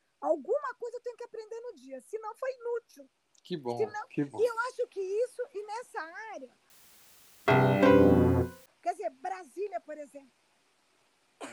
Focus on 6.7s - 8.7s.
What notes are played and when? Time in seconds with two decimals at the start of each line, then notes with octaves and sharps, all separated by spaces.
7.48 A#1 G2 C3 E5
7.82 F2 B2 C#4 B4 C5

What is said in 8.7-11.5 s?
quer dizer, Brasília, por exemplo,